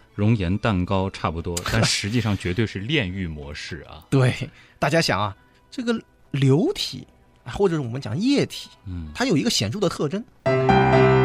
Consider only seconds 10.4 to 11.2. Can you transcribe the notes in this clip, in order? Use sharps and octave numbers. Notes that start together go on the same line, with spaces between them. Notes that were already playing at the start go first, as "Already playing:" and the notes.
C3 E5
C2 G5
C3 E5